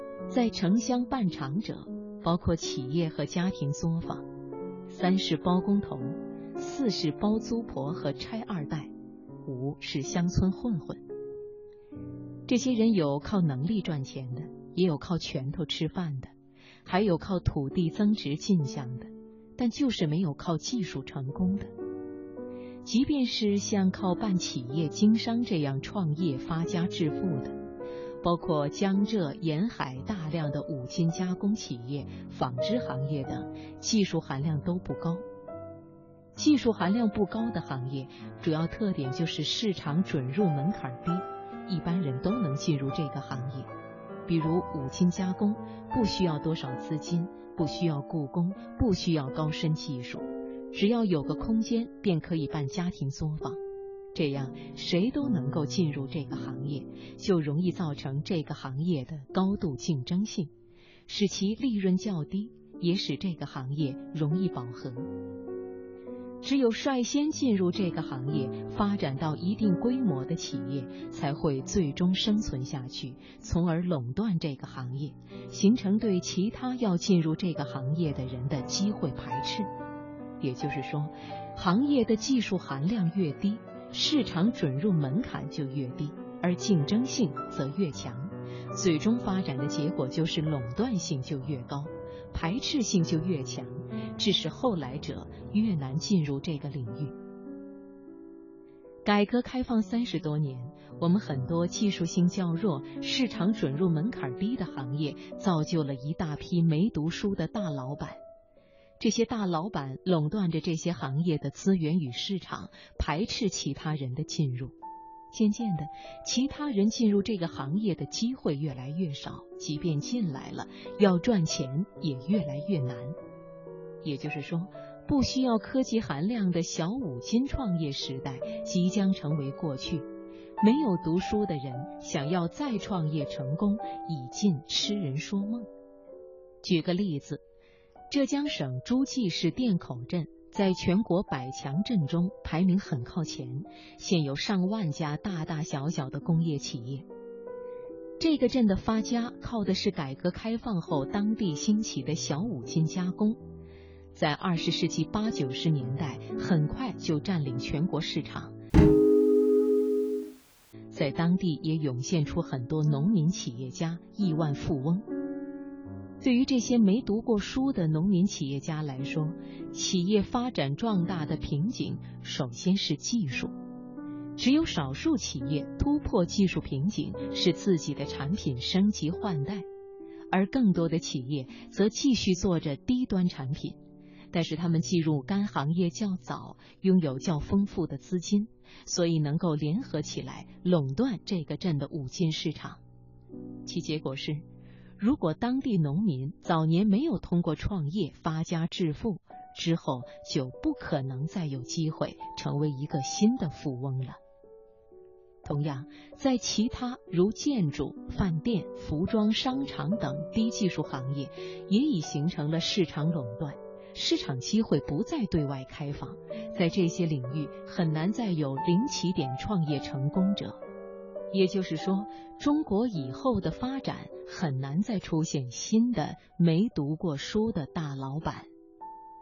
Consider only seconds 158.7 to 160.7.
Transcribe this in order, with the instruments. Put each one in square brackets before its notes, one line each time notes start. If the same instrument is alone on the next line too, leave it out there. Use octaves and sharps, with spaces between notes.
[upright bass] C4 D#4 [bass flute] G#4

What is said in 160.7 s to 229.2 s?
在当地也涌现出很多农民企业家、亿万富翁。对于这些没读过书的农民企业家来说，企业发展壮大的瓶颈首先是技术。只有少数企业突破技术瓶颈，使自己的产品升级换代，而更多的企业则继续做着低端产品。但是他们进入该行业较早，拥有较丰富的资金，所以能够联合起来垄断这个镇的五金市场。其结果是，如果当地农民早年没有通过创业发家致富，之后就不可能再有机会成为一个新的富翁了。同样，在其他如建筑、饭店、服装、商场等低技术行业，也已形成了市场垄断。市场机会不再对外开放，在这些领域很难再有零起点创业成功者。也就是说，中国以后的发展很难再出现新的没读过书的大老板。